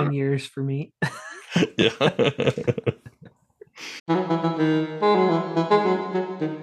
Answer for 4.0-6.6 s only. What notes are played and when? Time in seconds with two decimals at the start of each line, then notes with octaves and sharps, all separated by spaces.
4.09 E3
4.15 F#3
4.30 E3
4.43 E3
4.58 D#3
5.02 G#3
5.15 F#3
5.29 E3
5.56 E3
5.71 G#3
5.85 F#3
6.14 F#3
6.41 D#3